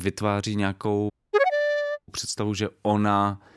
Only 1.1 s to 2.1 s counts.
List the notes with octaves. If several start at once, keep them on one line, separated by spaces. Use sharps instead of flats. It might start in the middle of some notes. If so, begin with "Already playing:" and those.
G#4
C#5
F#5
D5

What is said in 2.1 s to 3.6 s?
představu, že ona